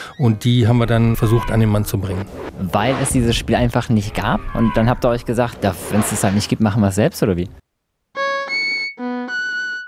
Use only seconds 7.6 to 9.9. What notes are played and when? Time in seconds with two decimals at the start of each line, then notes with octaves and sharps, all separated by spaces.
8.16 C#5
8.50 C#7
8.99 B3
9.30 F#6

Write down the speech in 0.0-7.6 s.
Und die haben wir dann versucht an den Mann zu bringen. Weil es dieses Spiel einfach nicht gab. Und dann habt ihr euch gesagt, wenn es das halt nicht gibt, machen wir es selbst oder wie?